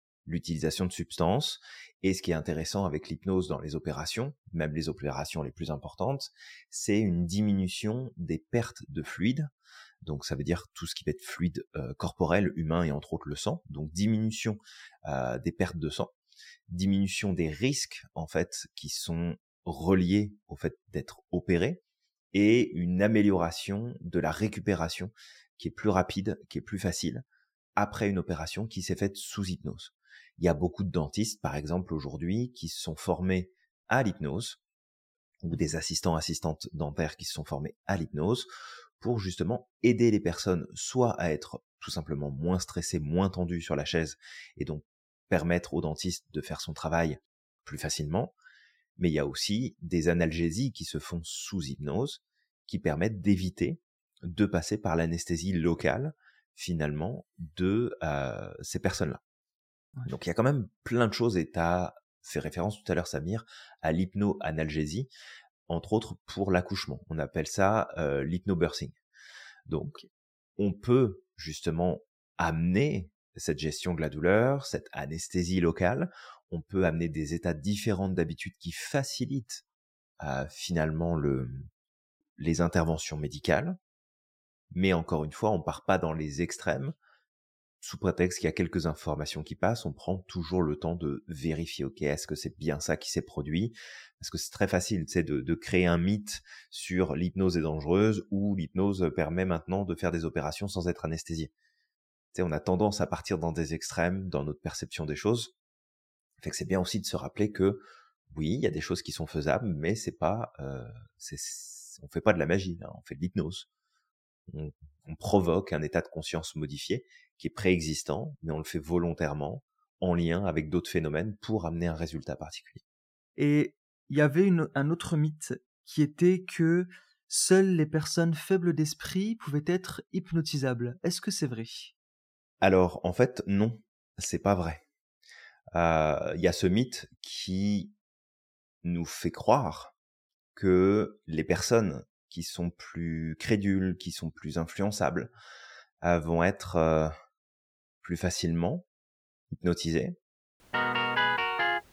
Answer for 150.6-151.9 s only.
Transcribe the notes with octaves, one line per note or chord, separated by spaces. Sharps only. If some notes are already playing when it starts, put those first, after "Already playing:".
B2 G#3 B3 F#4 A#4
F#4 A#4
G#4 B4
F#4 A#4
F4 G#4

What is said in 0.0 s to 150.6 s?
l'utilisation de substances. Et ce qui est intéressant avec l'hypnose dans les opérations, même les opérations les plus importantes, c'est une diminution des pertes de fluide. Donc ça veut dire tout ce qui va être fluide euh, corporel, humain et entre autres le sang. Donc diminution des pertes de sang, diminution des risques en fait qui sont reliés au fait d'être opéré et une amélioration de la récupération qui est plus rapide, qui est plus facile après une opération qui s'est faite sous hypnose. Il y a beaucoup de dentistes, par exemple, aujourd'hui, qui se sont formés à l'hypnose, ou des assistants assistantes dentaires qui se sont formés à l'hypnose, pour justement aider les personnes soit à être tout simplement moins stressées, moins tendues sur la chaise, et donc permettre au dentiste de faire son travail plus facilement, mais il y a aussi des analgésies qui se font sous hypnose, qui permettent d'éviter de passer par l'anesthésie locale finalement de euh, ces personnes-là. Donc il y a quand même plein de choses et tu as fait référence tout à l'heure Samir à l'hypno-analgésie, entre autres pour l'accouchement. On appelle ça euh, l'hypnobirthing. Donc on peut justement amener cette gestion de la douleur, cette anesthésie locale, on peut amener des états différents d'habitude qui facilitent euh, finalement le, les interventions médicales. Mais encore une fois, on part pas dans les extrêmes. Sous prétexte qu'il y a quelques informations qui passent, on prend toujours le temps de vérifier, ok, est-ce que c'est bien ça qui s'est produit? Parce que c'est très facile, tu de, de créer un mythe sur l'hypnose est dangereuse ou l'hypnose permet maintenant de faire des opérations sans être anesthésié. Tu on a tendance à partir dans des extrêmes dans notre perception des choses. Fait que c'est bien aussi de se rappeler que oui, il y a des choses qui sont faisables, mais c'est pas, euh, c'est, on fait pas de la magie, on fait de l'hypnose. On, provoque un état de conscience modifié qui est préexistant, mais on le fait volontairement en lien avec d'autres phénomènes pour amener un résultat particulier. Et il y avait un autre mythe qui était que seules les personnes faibles d'esprit pouvaient être hypnotisables. Est-ce que c'est vrai? Alors en fait non, c'est pas vrai. Euh, il y a ce mythe qui nous fait croire que les personnes qui sont plus crédules, qui sont plus influençables, euh, vont être euh, plus facilement hypnotisées.